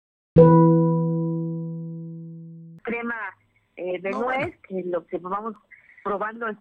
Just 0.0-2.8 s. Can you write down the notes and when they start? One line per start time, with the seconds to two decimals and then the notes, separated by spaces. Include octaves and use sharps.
0.36 E3 B4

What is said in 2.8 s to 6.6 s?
crema eh, de nuez, que lo que vamos probando es